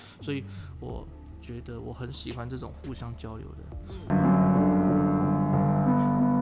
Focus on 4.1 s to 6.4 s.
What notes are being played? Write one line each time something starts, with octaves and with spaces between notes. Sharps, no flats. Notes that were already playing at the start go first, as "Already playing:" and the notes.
Already playing: G1 F#2 D3
F#2
D3
D3
G1
G1
B3
B3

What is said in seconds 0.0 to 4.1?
所以我觉得我很喜欢这种互相交流的，嗯，